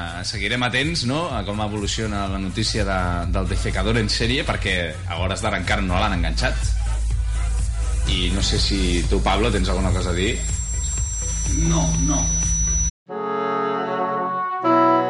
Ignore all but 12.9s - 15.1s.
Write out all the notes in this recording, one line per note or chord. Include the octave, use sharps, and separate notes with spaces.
C#3 F#3 A3 G#4
F#4
B2 F#3 B3 E4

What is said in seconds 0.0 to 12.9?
seguirem atents no, a com evoluciona la notícia de, del defecador en sèrie perquè a hores d'ara encara no l'han enganxat i no sé si tu, Pablo, tens alguna cosa a dir No, no.